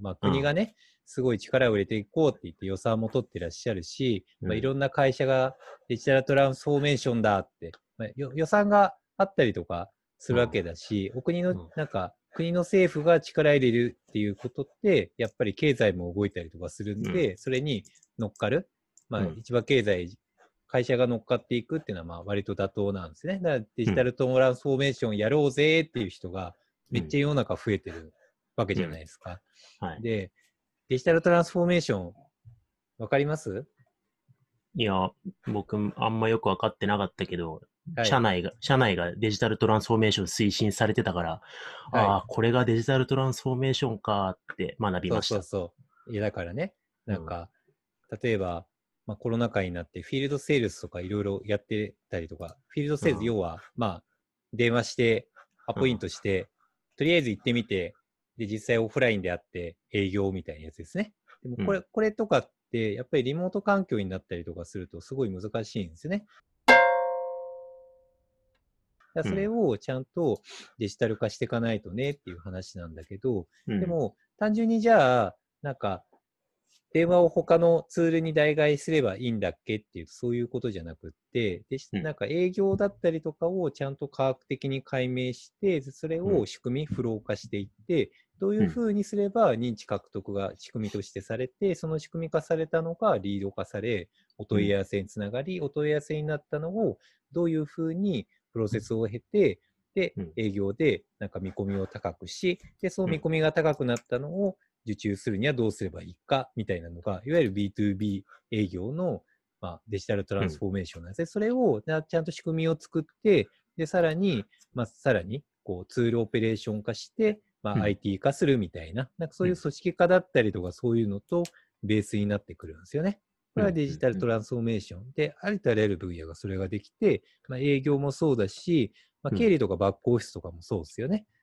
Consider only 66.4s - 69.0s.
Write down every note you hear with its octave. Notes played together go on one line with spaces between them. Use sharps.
C5 C#5 F5 A#5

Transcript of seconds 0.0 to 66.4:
まあ国がね、すごい力を入れていこうって言って予算も取ってらっしゃるし、まあうんいろんな会社がデジタルトランスフォーメーションだって、まあ、よ予算があったりとかするわけだし、お国うんの、なんか、国の政府が力入れるっていうことって、やっぱり経済も動いたりとかするんで、それに乗っかる。まあうん、一番経済、会社が乗っかっていくっていうのは、まあ、割と妥当なんですね。だからデジタルトランスフォーメーションやろうぜっていう人が、めっちゃ世の中増えてるわけじゃないですか。はい。で、デジタルトランスフォーメーション、わかります？いや、僕、あんまよくわかってなかったけど、はい社内が、社内がデジタルトランスフォーメーション推進されてたから、はいああ、これがデジタルトランスフォーメーションかって学びました。そうそう。いや、だからね、なんか、例えば、まあ、コロナ禍になって、フィールドセールスとかいろいろやってたりとか、フィールドセールス、うん要は、まあ、電話して、アポイントして、とりあえず行ってみて、で、実際オフラインであって営業みたいなやつですね。でもこれ、うこれとかやっぱりリモート環境になったりとかすると、すごい難しいんですよね。